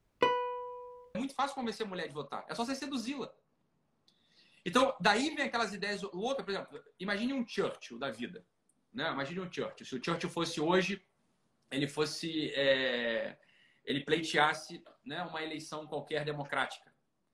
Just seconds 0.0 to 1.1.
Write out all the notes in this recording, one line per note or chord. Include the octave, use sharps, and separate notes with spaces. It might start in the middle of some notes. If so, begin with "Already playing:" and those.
B4